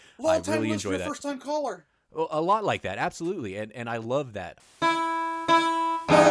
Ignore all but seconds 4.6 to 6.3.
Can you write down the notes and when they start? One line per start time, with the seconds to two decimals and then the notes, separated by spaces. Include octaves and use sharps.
4.82 E4
5.48 E4
6.08 E2 G2 D#4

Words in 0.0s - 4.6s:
Long I time really listener, enjoy that. first time caller. Well, A lot like that, absolutely, and and I love that.